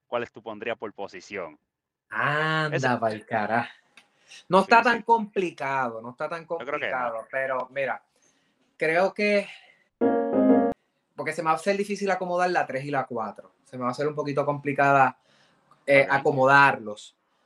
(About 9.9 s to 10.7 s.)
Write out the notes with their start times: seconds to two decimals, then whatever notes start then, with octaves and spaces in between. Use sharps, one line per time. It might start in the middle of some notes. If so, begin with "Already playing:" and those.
10.01 A#3 C#4
10.33 G#3 C4
10.49 A#3 C#4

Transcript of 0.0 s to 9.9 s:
¿Cuáles tú pondrías por posición? Anda, pa'l carajo. No Sí, está tan sí. complicado, no está tan no. complicado, pero mira, creo que,